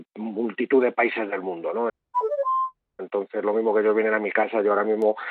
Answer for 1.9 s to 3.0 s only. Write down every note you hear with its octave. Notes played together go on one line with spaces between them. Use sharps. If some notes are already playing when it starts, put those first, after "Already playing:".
B5
A4
D5
C#5
C6